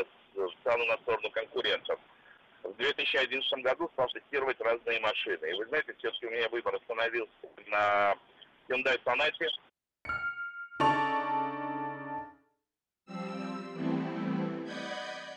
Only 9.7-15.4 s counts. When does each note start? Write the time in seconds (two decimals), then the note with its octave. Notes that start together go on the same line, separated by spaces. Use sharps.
10.05 F6 C#7
10.80 C#3 D4 D#4 A4 C#6 F7
13.06 F3 G3 C4 E6
13.73 E3 G3 A3 B3 C4 E4
14.64 D5 D#5 F#5 B5 G6 G#6